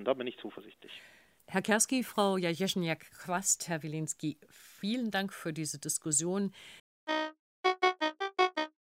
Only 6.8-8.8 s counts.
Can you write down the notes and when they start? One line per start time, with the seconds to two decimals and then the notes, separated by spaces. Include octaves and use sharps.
7.08 D#4
7.65 F#4
7.83 F#4
8.02 D#4
8.20 G4
8.39 F#4
8.57 D#4